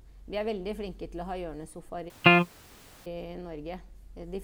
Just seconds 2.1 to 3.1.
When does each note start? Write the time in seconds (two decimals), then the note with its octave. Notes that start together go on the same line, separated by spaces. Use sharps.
2.26 F3 F4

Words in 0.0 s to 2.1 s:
Vi er veldig flinke til å ha hjørnesofaer